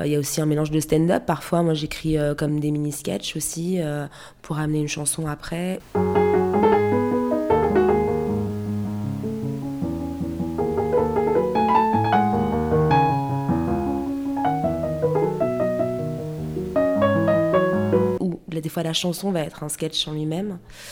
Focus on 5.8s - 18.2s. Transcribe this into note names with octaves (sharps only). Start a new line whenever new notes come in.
F#2 G#4
F#2 G#4
F#2 F#4
G#3 G#4
A4
G#2 G#4
B3
B3
D#4
D#2 A4
G#4
G#3
F#4
D#2 G#4
D#2
G#2
G#2
G#2
G#2
C#3
A3
C#3
C#4
E2
C#4
E2
E2
D#2 G#4
D#2 G#4
B4
D#2 A4
D#2 G#4
A4
F#3 B4
A3 G#5
B5
A3 A5
A2 G#5
G#5
G#3 F#5
D#2
D#2
D#3
C#3 G#5
C#3
C#3
E2
C#2
C#4
C#4
C#4
G#5
D#3 F#5
E2 E5
D#3 D#5
D#3 B4
G#4
F#3 A4
B2 E5
F#3 D#5
B2 E5
D#3
D#3
D#2
F#3
C#4 D#5
G#2
C#5
E3
D#5
E3
F#3 C#5
G#2
F#3 B4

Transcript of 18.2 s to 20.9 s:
Ou des fois, la chanson va être un sketch en lui-même.